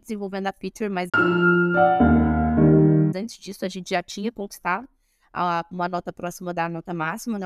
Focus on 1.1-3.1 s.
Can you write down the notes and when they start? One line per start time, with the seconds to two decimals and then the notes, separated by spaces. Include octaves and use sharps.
1.14 F3 E6 F6
1.74 D5 F#5
2.00 D#2
2.57 D#3 G3